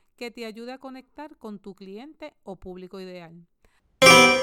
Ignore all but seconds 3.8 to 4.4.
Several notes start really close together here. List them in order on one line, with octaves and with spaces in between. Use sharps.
C4 G4 B3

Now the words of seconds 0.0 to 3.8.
que te ayude a conectar con tu cliente o público ideal.